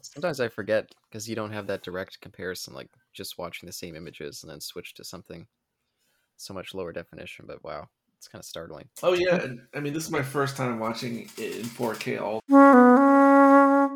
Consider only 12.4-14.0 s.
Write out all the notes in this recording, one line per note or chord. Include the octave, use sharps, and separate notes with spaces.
C#4
B3
C#4